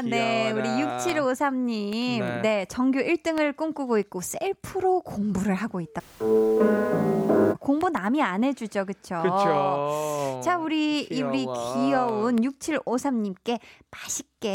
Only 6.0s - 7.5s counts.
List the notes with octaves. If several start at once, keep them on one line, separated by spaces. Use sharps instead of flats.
A2
G#3 B3
A1
G#2 G#3 B3 E4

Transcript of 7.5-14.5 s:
공부 남이 안 해주죠. 그쵸? 그쵸. 자, 우리, 이 우리 귀여워. 귀여운 6753님께 맛있게